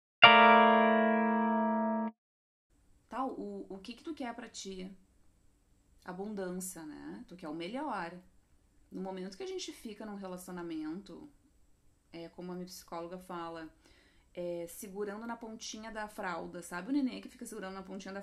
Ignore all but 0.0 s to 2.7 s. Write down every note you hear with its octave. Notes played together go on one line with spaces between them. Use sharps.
A3 E4 A#4 D5 F5